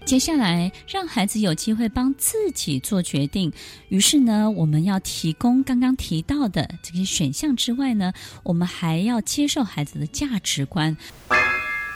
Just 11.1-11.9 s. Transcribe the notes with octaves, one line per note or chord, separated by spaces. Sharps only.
D6 E6 G#6 A6 C7 D#7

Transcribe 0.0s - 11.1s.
接下来，让孩子有机会帮自己做决定。于是呢，我们要提供刚刚提到的这些选项之外呢，我们还要接受孩子的价值观。